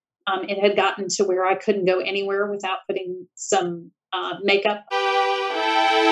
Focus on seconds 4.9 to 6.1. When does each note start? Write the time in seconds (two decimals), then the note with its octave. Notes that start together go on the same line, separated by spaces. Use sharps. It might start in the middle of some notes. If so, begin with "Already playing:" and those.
Already playing: G4 B4 G5
5.54 E4 A4 G5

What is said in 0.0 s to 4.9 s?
Um, it had gotten to where I couldn't go anywhere without putting some uh, makeup